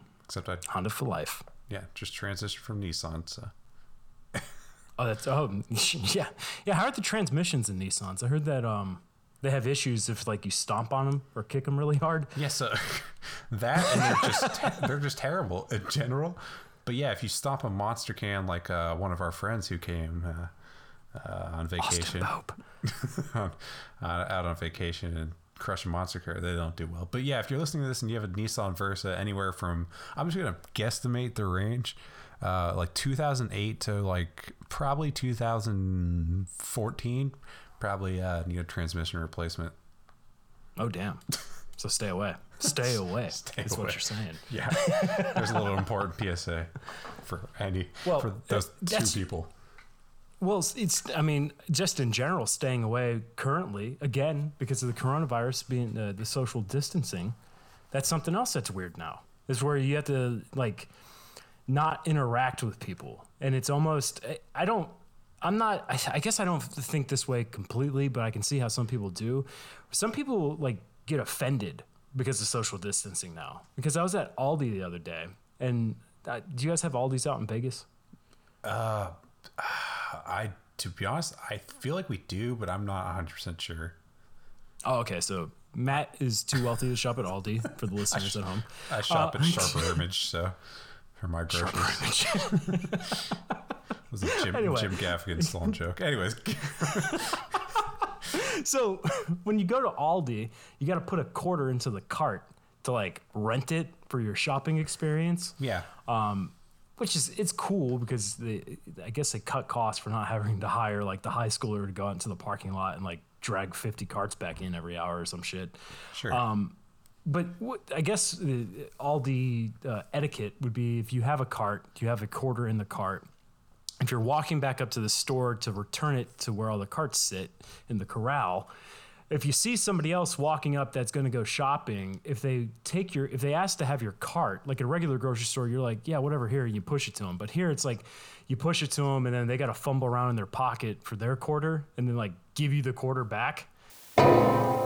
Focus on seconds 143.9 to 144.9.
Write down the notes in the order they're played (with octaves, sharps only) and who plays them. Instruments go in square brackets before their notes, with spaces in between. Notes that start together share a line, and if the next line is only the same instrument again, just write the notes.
[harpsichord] C#2 [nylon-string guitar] A#2 [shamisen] D3 D#4 B4 [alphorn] C4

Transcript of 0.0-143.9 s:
Except I, Honda for life. yeah, just transitioned from Nissan. So Oh, that's oh yeah yeah. How are the transmissions in Nissans? I heard that um they have issues if like you stomp on them or kick them really hard. yeah, so that and they're just they're just terrible in general. But yeah, if you stomp a monster can like uh, one of our friends who came uh, uh, on vacation, on, uh, out on vacation and crush a monster car, they don't do well. But yeah, if you're listening to this and you have a Nissan Versa anywhere from, I'm just gonna guesstimate the range, uh, like 2008 to like probably 2014, probably uh, need a transmission replacement. Oh damn. So stay away. Stay away. Stay That's away. what you're saying. Yeah, there's a little important PSA for any Well, for those two people. Well, it's- it's. I mean, just in general, staying away currently again because of the coronavirus being uh, the social distancing. That's something else that's weird now. Is where you have to like not interact with people, and it's almost. I- don't. I'm not. I, I guess I don't think this way completely, but I can see how some people do. Some people like get offended because of social distancing now. Because I was at Aldi the other day, and uh, do you guys have Aldi's out in Vegas? Uh, I to be honest, I feel like we do, but I'm not 100 percent sure. Oh, okay. So Matt is too wealthy to shop at Aldi for the listeners at home. I shop Uh, at Sharper Image, so for my groceries. It was a Jim, Anyway. Jim Gaffigan stolen joke. Anyways, so when you go to Aldi, you got to put a quarter into the cart to like rent it for your shopping experience. yeah, Which is it's cool because they, I guess they cut costs for not having to hire like the high schooler to go out into the parking lot and like drag 50 carts back in every hour or some shit. sure. Um, but what, I guess uh, all the uh, etiquette would be if you have a cart, you have a quarter in the cart. If you're walking back up to the store to return it to where all the carts sit in the corral, if you see somebody else walking up that's going to go shopping, if they take your, if they ask to have your cart, like at a regular grocery store, you're like, yeah, whatever, here, and you push it to them. But here it's like, you push it to them, and then they got to fumble around in their pocket for their quarter, and then like give you the quarter back,